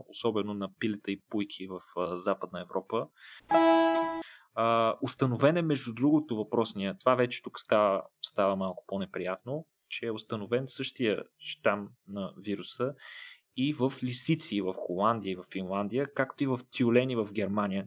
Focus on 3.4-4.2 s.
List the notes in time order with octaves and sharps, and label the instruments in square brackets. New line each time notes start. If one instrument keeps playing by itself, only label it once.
[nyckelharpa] E4 [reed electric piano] E5 G#5